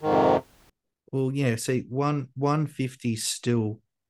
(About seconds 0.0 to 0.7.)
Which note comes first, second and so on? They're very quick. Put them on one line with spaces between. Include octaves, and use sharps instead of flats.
D#3 G#2 F2 C3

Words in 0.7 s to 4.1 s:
Well, yeah. See, one one fifty still